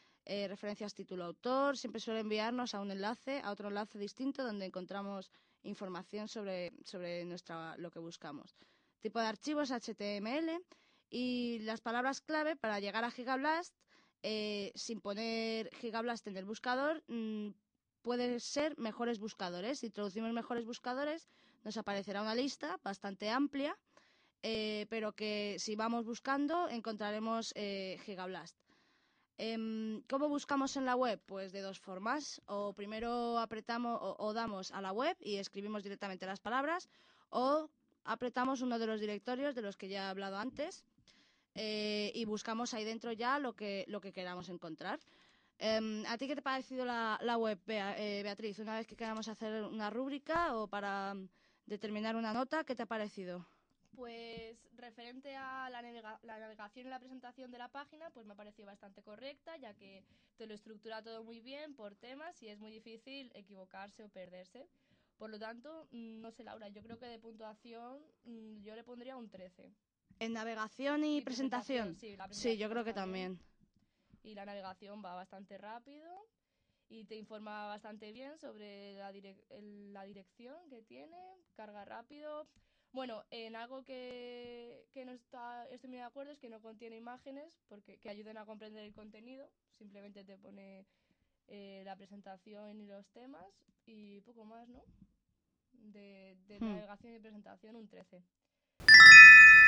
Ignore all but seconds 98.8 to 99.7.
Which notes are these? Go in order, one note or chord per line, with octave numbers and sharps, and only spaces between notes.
A6
B6
E6
A6
D#7